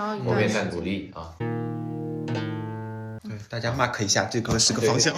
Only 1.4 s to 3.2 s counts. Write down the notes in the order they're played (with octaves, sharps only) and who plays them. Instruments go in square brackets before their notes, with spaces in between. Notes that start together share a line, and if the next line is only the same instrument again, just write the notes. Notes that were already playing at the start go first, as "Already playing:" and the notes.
Already playing: [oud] A#2 [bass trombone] D#3
[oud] A#2
A2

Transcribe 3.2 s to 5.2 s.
对，大家 mark 一下，这个是个方向。